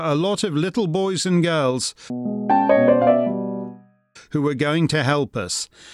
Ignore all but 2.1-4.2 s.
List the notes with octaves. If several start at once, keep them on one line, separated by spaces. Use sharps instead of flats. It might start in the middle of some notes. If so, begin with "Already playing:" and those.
Already playing: B2
G#3
C#4 G5 A5
C#5 D#5
B2
C5 D5
B2 F5
D5 E5
G3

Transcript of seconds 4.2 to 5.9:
who were going to help us.